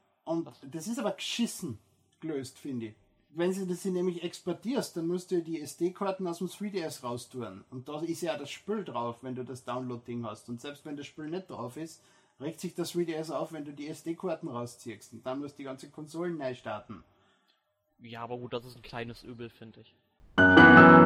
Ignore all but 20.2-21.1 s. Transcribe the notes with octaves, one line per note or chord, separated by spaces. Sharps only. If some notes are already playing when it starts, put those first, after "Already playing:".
F#2 F#6
E3 B3 F#6
F#2 E6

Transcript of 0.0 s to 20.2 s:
Und das ist aber geschissen gelöst, finde ich. Wenn du das nämlich exportierst, dann musst du die SD-Karten aus dem 3DS raustun. Und da ist ja das Spiel drauf, wenn du das Download-Ding hast. Und selbst wenn das Spiel nicht drauf ist, regt sich das 3DS auf, wenn du die SD-Karten rausziehst. Und dann musst du die ganze Konsolen neu starten. Ja, aber gut, das ist ein kleines Übel, finde ich.